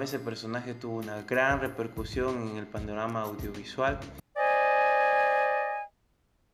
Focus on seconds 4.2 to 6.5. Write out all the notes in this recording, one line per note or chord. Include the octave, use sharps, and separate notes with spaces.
C5 D5 D#5 G#5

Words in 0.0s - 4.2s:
ese personaje tuvo una gran repercusión en el panorama audiovisual,